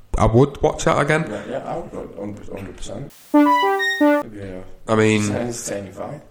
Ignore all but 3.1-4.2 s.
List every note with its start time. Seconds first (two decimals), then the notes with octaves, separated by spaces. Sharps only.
3.34 D4
3.46 B5
3.62 G4
3.79 A#6
4.01 D4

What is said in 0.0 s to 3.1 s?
I would watch that again. Yeah, yeah, I would 100 percent.